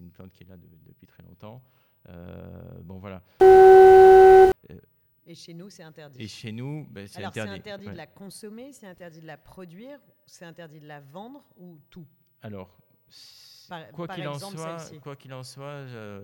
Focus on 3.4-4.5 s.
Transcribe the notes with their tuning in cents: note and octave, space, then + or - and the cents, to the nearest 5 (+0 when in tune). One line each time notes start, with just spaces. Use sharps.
F#4 +45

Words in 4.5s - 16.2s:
Euh, et chez nous, c'est interdit. Et chez nous, ben, c'est interdit. Alors, c'est interdit de la consommer, c'est interdit de la produire, c'est interdit de la vendre ou tout? Alors, quoi qu'il en soit, quoi qu'il en soit,